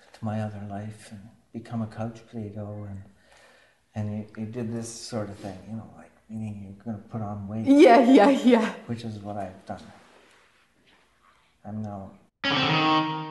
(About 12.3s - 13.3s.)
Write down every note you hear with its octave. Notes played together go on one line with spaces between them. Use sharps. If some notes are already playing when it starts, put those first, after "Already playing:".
C#4
D3
C4
D3
D#3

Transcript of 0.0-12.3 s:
to my other life and become a couch Play-Doh and and you, you did this sort of thing, you know, like meaning you're going to put on weight Yeah, yeah, yeah. which is what I've done. I'm now